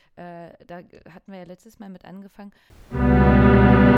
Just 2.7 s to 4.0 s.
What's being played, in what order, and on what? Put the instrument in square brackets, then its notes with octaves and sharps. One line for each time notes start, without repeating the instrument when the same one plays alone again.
[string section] C#2 B2 G3 B3